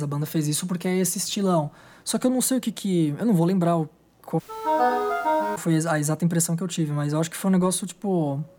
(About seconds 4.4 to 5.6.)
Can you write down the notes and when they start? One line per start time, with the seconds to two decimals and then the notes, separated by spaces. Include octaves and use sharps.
4.49 A4
4.65 D#4
4.79 B3
4.91 G#4
5.10 F5
5.25 D#4
5.40 G#3